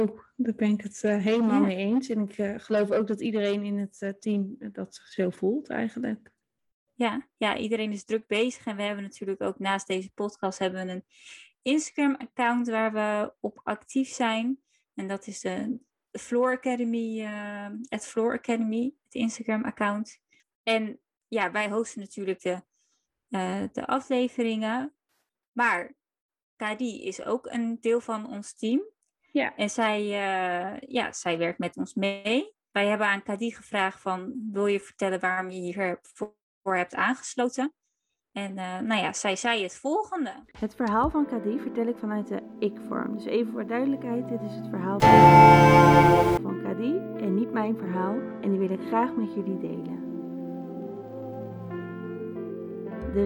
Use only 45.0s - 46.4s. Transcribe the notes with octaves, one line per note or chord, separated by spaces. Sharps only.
D2 A2 D3 F3 F#5 A5